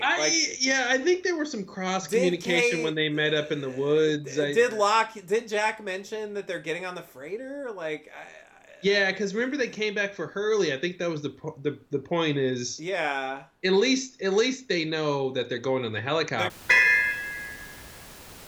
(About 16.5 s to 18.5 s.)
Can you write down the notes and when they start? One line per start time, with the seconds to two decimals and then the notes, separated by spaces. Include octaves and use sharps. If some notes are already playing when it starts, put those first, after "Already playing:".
16.69 G#6 A6 B6 C7 D#7 E7